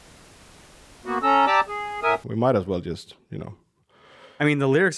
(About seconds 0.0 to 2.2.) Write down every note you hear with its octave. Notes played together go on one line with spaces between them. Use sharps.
A#3 B3 F#4
C#4 A4 A#5 E6
G4 D5 A5 A#5 D6 E6
G#4
A2 A#4 E5 G#5 D#6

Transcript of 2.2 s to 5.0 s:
We might as well just you know. I mean, the lyrics